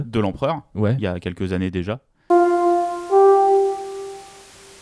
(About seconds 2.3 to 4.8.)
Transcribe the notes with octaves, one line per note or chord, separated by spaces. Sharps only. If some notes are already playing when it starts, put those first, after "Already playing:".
Already playing: F4
G4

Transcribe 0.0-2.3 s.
de l'empereur, Ouais. il y a quelques années déjà,